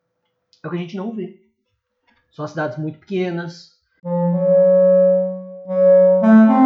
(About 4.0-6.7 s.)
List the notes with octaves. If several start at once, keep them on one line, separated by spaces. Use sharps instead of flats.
F3
F#3
F#3
A3
C4